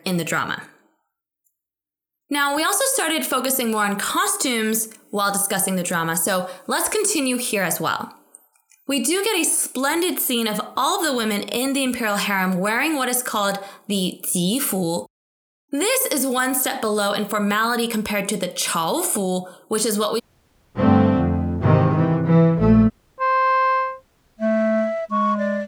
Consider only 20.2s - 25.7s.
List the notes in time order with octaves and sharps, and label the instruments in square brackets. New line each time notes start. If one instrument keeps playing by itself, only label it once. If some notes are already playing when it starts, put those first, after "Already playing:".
[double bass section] G2 D3 A3 C4
F2
G#2 C3 D#3 E3
C3 E3
E3
A#1 A3
[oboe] C5
[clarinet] A3 [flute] E5
[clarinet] G#3 [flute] C#6
[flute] D5